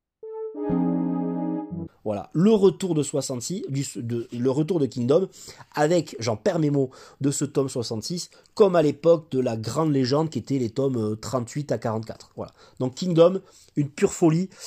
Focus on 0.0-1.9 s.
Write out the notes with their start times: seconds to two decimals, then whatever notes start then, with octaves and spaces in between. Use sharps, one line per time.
0.23 A4
0.54 D4 D#4 G#4
0.69 F3 C4
1.70 F#2 E3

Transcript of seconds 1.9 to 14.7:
Voilà, le retour de 66, le retour de Kingdom, avec, j'en perds mes mots, de ce tome 66, comme à l'époque de la grande légende qui était les tomes 38 euh, à 44. Voilà. Donc Kingdom, une pure folie.